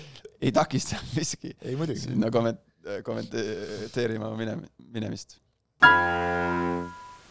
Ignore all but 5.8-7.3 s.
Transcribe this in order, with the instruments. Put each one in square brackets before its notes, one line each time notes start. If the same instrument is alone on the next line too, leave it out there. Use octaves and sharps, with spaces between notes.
[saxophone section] F2 [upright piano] B5 F6 G#6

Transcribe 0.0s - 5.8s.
ei takista miski ei muidugi. sinna komment-, kommenteerima mine-, minemist.